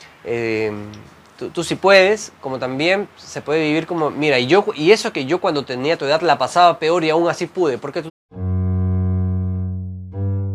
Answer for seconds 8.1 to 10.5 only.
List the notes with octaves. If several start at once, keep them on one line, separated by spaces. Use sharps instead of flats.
F#2
G2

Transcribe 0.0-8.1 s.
Eh, tú, sí puedes, como también se puede vivir como, mira, y, yo, y eso que yo cuando tenía tu edad la pasaba peor y aún así pude, ¿por qué tú